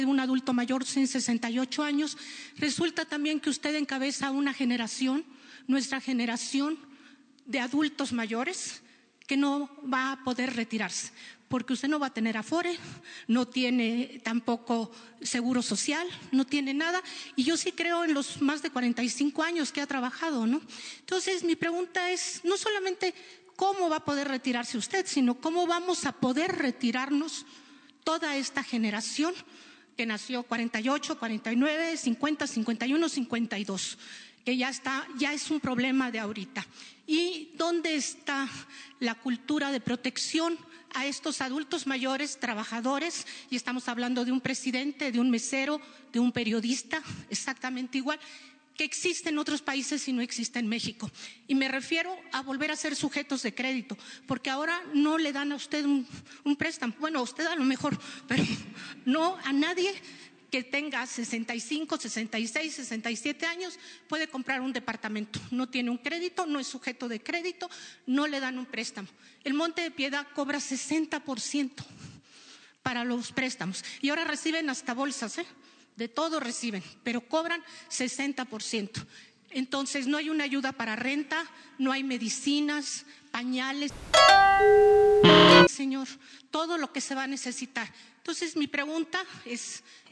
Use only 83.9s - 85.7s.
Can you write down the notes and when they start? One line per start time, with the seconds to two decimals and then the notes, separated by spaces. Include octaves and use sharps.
84.14 C#5 D#5 E5 F#5
84.29 G4 D6
84.59 G#4
85.24 F3 D#4
85.49 F4 B4 C#5 B5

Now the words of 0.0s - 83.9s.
un adulto mayor es en 68 años. Resulta también que usted encabeza una generación, nuestra generación de adultos mayores, que no va a poder retirarse porque usted no va a tener afore, no tiene tampoco seguro social, no tiene nada. Y yo sí creo en los más de 45 años que ha trabajado, ¿no? Entonces, mi pregunta es, no solamente cómo va a poder retirarse usted, sino cómo vamos a poder retirarnos toda esta generación que nació 48, 49, 50, 51, 52, que ya está, ya es un problema de ahorita. ¿Y dónde está la cultura de protección a estos adultos mayores, trabajadores, y estamos hablando de un presidente, de un mesero, de un periodista, exactamente igual, que existe en otros países y no existe en México. Y me refiero a volver a ser sujetos de crédito, porque ahora no le dan a usted un, un préstamo. Bueno, a usted a lo mejor, pero no a nadie que tenga 65, 66, 67 años puede comprar un departamento. No tiene un crédito, no es sujeto de crédito, no le dan un préstamo. El Monte de Piedad cobra 60% para los préstamos y ahora reciben hasta bolsas, ¿eh? de todo reciben, pero cobran 60%. Entonces no hay una ayuda para renta, no hay medicinas, pañales,